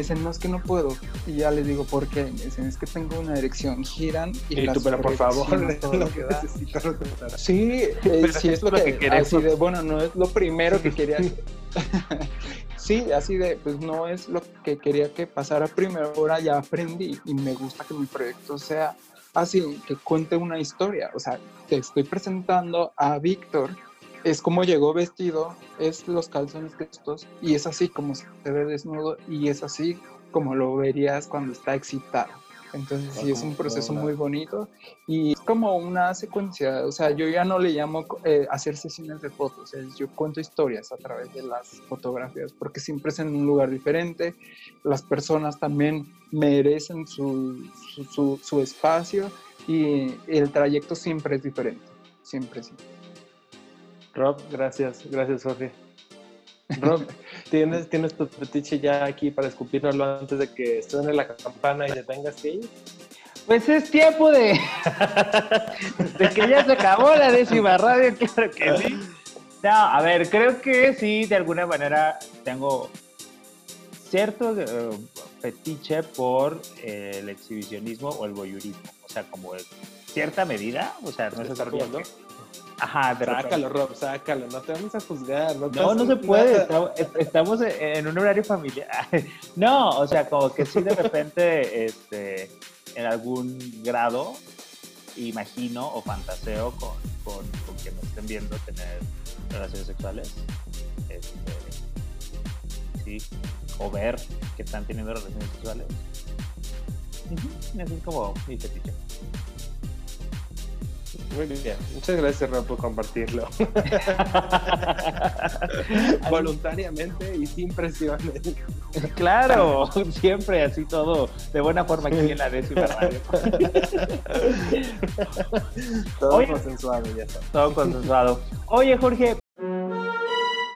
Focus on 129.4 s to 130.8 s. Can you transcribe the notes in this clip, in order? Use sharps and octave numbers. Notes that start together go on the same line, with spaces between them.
F#3
A#4
B5